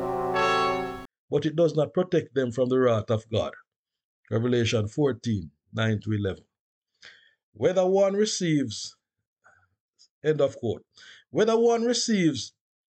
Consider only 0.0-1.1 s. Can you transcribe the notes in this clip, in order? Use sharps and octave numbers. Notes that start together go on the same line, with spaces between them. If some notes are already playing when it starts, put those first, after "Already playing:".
Already playing: C3 F#3 C4
A4 C#5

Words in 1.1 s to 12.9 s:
but it does not protect them from the wrath of God. Revelation 14, 9 to 11. Whether one receives, end of quote, whether one receives